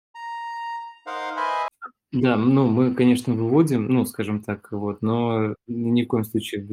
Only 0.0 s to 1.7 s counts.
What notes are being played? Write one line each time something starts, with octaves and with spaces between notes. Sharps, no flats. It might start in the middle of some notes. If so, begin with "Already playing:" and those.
A#5
D#4 A#4 C5 F5 F#5
B4 C5 D#5 E5 G#5 B5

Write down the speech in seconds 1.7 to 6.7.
Да, ну, мы, конечно, выводим, ну, скажем так, вот, но ни в коем случае в